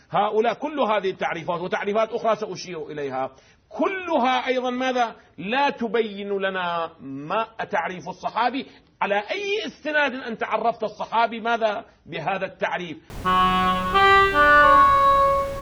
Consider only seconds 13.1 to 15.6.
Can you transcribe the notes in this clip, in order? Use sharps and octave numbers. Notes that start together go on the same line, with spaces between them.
F#3
G4
D4
C#5